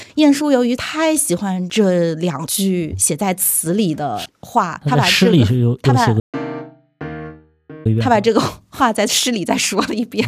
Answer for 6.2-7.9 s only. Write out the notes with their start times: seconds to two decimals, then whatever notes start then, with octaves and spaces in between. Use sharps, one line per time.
6.34 C3 D#3 A#3 D4
7.01 D#2 D#3 A#3
7.70 D#3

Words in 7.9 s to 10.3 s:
他把这个话在诗里再说了一遍。